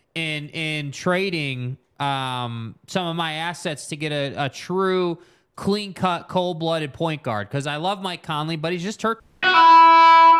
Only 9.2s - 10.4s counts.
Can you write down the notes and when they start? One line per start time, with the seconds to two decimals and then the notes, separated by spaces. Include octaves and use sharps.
9.44 F#4
9.54 E4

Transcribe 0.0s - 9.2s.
in in trading um, some of my assets to get a, a true clean cut, cold blooded point guard because I love Mike Conley, but he's just hurt